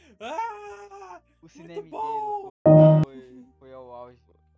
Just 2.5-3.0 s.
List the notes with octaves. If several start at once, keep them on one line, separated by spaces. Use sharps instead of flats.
D#3 D#5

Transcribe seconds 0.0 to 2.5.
Ah! O cinema bom!